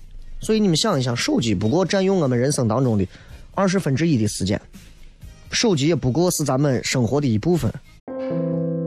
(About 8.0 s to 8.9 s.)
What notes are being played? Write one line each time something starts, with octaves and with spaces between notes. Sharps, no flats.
C4
E3
E3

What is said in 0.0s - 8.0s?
所以你们想一想，手机不过占用我们人生当中的二十分之一的时间，手机也不过是咱们生活的一部分，